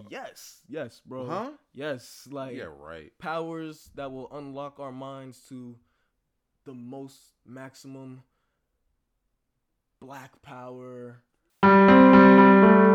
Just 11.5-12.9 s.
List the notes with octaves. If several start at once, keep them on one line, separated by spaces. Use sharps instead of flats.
G3
C4
G3
G3
A3